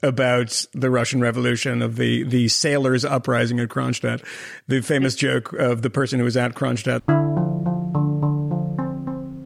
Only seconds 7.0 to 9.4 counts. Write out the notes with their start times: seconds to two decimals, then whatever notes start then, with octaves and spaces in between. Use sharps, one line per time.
7.08 D3 E4
7.37 F3
7.66 F3
7.94 D3
8.22 D3
8.51 F3
8.79 C4
9.07 C4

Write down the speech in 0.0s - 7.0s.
about the Russian Revolution of the the sailors uprising at Kronstadt. The famous joke of the person who was at Kronstadt